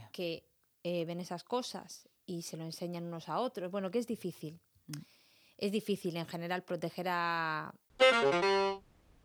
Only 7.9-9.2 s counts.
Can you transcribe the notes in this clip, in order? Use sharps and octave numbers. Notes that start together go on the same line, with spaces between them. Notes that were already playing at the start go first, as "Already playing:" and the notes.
C4
A#3
C#3
F3
G3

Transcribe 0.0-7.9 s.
que eh, ven esas cosas y se lo enseñan unos a otros, bueno, que es difícil. Mm. Es difícil en general proteger a,